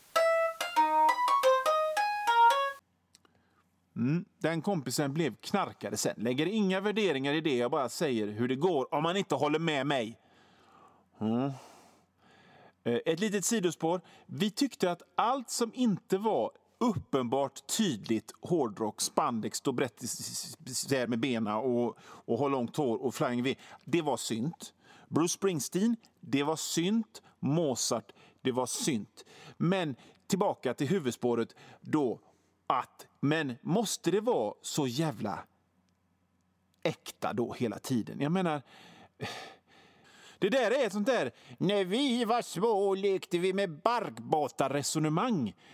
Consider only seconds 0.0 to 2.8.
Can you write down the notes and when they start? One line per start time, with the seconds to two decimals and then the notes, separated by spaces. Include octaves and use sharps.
0.16 E5
0.61 F5
0.76 D#4
1.09 B5
1.28 C#6
1.43 C5
1.66 D#5
1.97 G#5
2.27 A#4
2.50 C#5